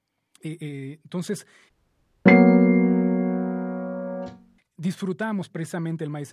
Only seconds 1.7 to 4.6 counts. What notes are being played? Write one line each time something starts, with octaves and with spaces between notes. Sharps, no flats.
F#3 A#3 B3 C7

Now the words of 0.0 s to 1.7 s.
entonces,